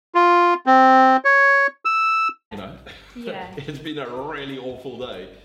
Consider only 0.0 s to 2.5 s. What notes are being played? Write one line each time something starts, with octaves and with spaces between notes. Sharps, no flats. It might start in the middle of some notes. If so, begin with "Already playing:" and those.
F4
C4
C#5
E6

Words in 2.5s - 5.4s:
you know, Yeah. it's been a really awful day.